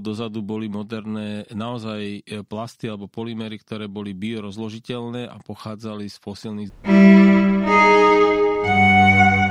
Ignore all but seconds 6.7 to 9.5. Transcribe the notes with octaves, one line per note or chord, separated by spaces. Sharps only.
G3 E4
D#4 G#4
G2 F#5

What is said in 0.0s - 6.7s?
dozadu boli moderné naozaj e, plasty alebo polymery, ktoré boli biorozložiteľné a pochádzali z fosilných